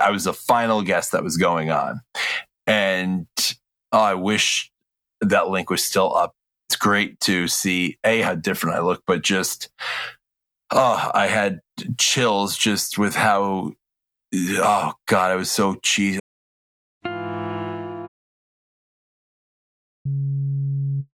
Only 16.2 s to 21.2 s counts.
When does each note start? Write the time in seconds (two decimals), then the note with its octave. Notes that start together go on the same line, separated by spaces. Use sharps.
17.05 G#2 E3 F4
20.05 C#3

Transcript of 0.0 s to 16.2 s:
I was the final guest that was going on. And oh, I wish that link was still up. It's great to see A, how different I look, but just, oh, I had chills just with how, oh God, I was so cheesy.